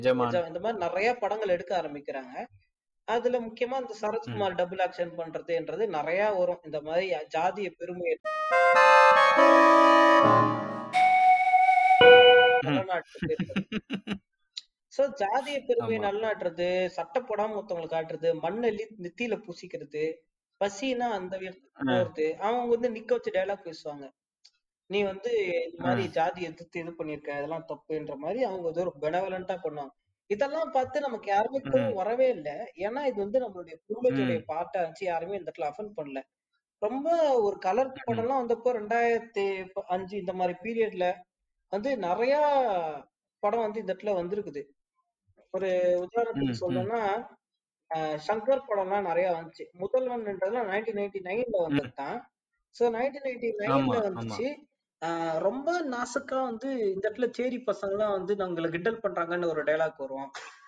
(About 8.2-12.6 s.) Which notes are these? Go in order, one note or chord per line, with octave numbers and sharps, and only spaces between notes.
D#5
C5 F5
C5 D5 A5 D#6 E6
C#5 D#5 G#5 C#6
C#4 E4 D5 D#5
A#2 D#3 G#3
F#5
B4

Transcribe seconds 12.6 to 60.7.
நிலநாட்டுறது. சோ ஜாதிய பெருமையை நிலநாட்டுறது சட்டை போடாம ஒருத்தவங்களுக்கு காட்டுறது மண்ணெல்லி நெத்தியில பூசிக்கிறது பசினா அந்த போறது அவங்க வந்து நிக்க வச்சு டைலாக் பேசுவாங்க. நீ வந்து இந்த மாதிரி ஜாதி எதிர்த்து இது பண்ணிருக்க இதெல்லாம் தப்புன்ற மாதிரி அவங்க வந்து ஒரு பெனவலண்டா பண்ணுவாங்க. இதெல்லாம் பார்த்து நமக்கு யாருமே. கோவம் வரவே இல்லை. ஏன்னா இது வந்து நம்மளுடைய ம். பார்ட்டா இருந்துச்சு. யாருமே இந்த இடத்துல அஃபெண்ட் பண்ணல. ரொம்ப ஒரு கலர். படம்லாம் வந்தப்போ ரெண்டாயிரத்தி அஞ்சு இந்த மாதிரி பீரியட்ல வந்து நிறைய படம் வந்து இந்த இடத்துல வந்திருக்குது. ஒரு உதாரணத்துக்கு. சொல்லணும்னா சங்கர் படம்லாம் நிறைய வந்துச்சு. முதல்வன்ன்றதுலாம் நைன்டீன் நைன்டி நைன்ல தான் ஸோ நைன்டீன் நைன்டி நைன்ல வந்துச்சு. ரொம்ப நாசுக்கா வந்து இந்த இடத்துல சேரி பசங்கலாம் வந்து நாங்களை கிண்டல் பண்றாங்கன்னு ஒரு டைலாக் வரும்